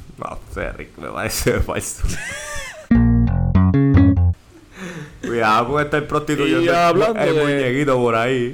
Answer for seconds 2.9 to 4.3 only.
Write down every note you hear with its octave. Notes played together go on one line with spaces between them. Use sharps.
A#1 A#3
F1
F#2
C#3
F2 G#2 A3 C#4
F2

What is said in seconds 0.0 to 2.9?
no sé, Rick, me parece falso.